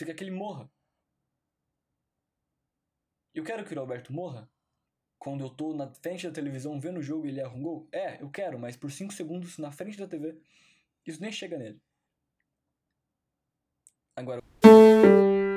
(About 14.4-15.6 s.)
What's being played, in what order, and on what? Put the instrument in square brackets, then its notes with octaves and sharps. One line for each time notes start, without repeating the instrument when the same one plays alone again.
[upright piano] A3 [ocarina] A4
[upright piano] G3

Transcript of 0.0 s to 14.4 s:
quer que ele morra. Eu quero que o Roberto morra? Quando eu tô na frente da televisão vendo o jogo e ele erra um gol? É, eu quero, mas por 5 segundos na frente da TV, isso nem chega nele. Agora,